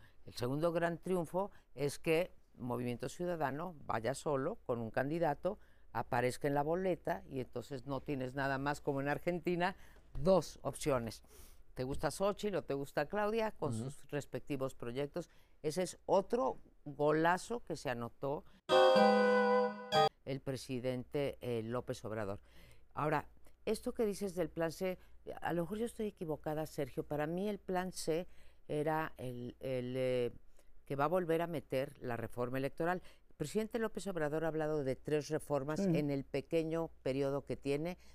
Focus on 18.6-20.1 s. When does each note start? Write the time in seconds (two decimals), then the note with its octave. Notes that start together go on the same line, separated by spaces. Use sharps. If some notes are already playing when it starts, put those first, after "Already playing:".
18.69 C4 D4 D#4 F#4
18.95 G#3 B4 G5
19.92 D3 D#5 G5 G#5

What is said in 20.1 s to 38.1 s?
el presidente eh, López Obrador. Ahora, esto que dices del plan C, a lo mejor yo estoy equivocada, Sergio. Para mí el plan C era el, eh, que va a volver a meter la reforma electoral. El presidente López Obrador ha hablado de tres reformas en el pequeño periodo que tiene,